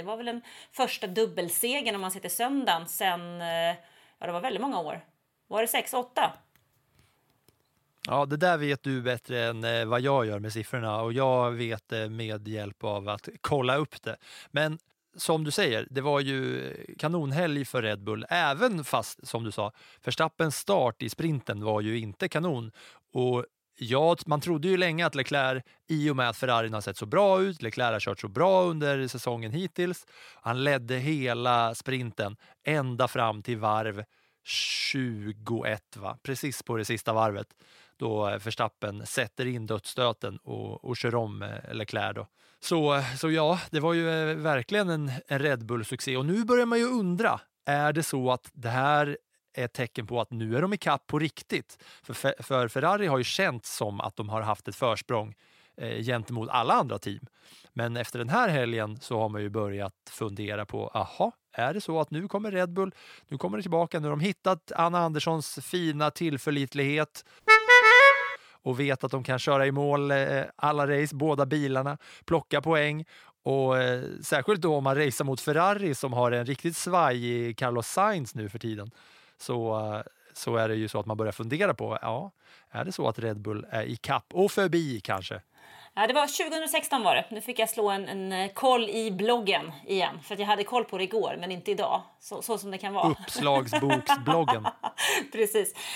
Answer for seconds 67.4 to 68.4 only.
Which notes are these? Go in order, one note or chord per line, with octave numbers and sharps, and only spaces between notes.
A4
B4
A4
B4
C#5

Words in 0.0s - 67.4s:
Det var väl den första dubbelsegern om man ser till söndagen sen, eh, ja det var väldigt många år. Var det 6, 8? Ja, det där vet du bättre än eh, vad jag gör med siffrorna och jag vet det med hjälp av att kolla upp det. Men som du säger, det var ju kanonhelg för Red Bull, även fast, som du sa, Verstappens start i sprinten var ju inte kanon. Och Ja, man trodde ju länge att Leclerc, i och med att Ferrarin har sett så bra ut, Leclerc har kört så bra under säsongen hittills, han ledde hela sprinten ända fram till varv 21, va? precis på det sista varvet, då Verstappen sätter in dödsstöten och, och kör om eh, Leclerc. Då. Så, eh, så ja, det var ju eh, verkligen en, en Red Bull-succé och nu börjar man ju undra, är det så att det här är ett tecken på att nu är de i kapp på riktigt. För, för Ferrari har ju känts som att de har haft ett försprång eh, gentemot alla andra team. Men efter den här helgen så har man ju börjat fundera på, aha, är det så att nu kommer Red Bull, nu kommer det tillbaka, nu har de hittat Anna Anderssons fina tillförlitlighet